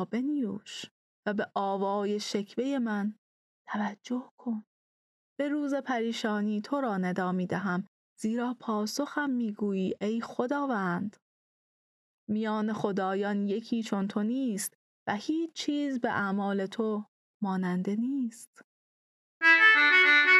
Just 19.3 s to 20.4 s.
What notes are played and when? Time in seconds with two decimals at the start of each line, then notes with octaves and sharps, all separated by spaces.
19.43 E4
19.60 A4
19.76 D4
19.91 F#4
20.04 D4
20.26 F#4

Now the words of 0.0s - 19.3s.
بنیوش و به آوای شکوه من توجه کن. به روز پریشانی تو را ندا می دهم زیرا پاسخم می‌گویی ای خداوند. میان خدایان یکی چون تو نیست و هیچ چیز به اعمال تو ماننده نیست.